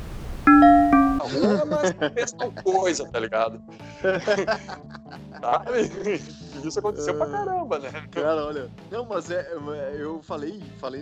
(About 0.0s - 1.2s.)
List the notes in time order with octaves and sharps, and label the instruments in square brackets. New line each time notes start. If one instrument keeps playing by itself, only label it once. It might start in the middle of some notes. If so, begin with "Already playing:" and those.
[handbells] D4
F5
C#4